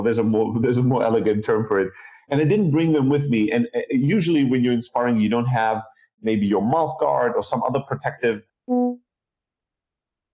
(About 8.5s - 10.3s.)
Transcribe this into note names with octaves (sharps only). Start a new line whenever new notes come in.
B3